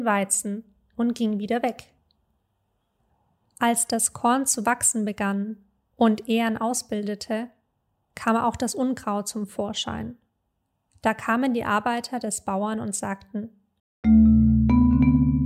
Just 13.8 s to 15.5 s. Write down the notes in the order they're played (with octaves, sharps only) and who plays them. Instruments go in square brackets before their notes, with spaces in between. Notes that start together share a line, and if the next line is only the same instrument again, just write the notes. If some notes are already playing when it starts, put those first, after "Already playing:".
[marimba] D2 A3
C3
D2
D2 B3
D3 C4
B3
D2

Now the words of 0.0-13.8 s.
Weizen und ging wieder weg. Als das Korn zu wachsen begann und Ehren ausbildete, kam auch das Unkraut zum Vorschein. Da kamen die Arbeiter des Bauern und sagten,